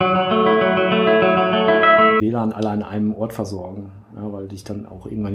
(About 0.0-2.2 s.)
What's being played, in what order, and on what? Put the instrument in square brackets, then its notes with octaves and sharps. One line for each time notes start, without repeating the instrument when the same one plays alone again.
[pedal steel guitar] F#3
F#3
A3
E4
F#3
F#3
A3
E4
F#3
F#3
A3
E4
E5
A3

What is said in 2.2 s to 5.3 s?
WLAN alle an einem Ort versorgen, ja, weil dich dann auch irgendwann